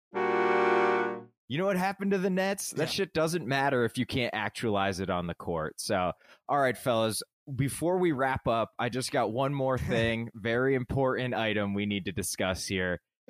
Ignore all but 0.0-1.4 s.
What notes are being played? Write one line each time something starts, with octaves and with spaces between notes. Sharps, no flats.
A#2 G3 D4 F4 F#4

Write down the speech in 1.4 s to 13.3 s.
You know what happened to the Nets? That Yeah. shit doesn't matter if you can't actualize it on the court. So, all right, fellas, before we wrap up, I just got one more thing, very important item we need to discuss here.